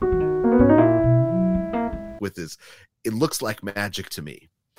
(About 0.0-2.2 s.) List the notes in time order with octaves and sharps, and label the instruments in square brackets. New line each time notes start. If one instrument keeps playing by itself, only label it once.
[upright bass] G#3 [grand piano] F#4
[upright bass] E3
D#3
[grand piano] A#3
B3
[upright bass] G#2 [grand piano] C#4
[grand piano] D#4
[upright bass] A#2 [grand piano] E4
[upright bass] B2
F#3
G#3
A#3
G#3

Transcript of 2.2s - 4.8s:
with is it looks like magic to me.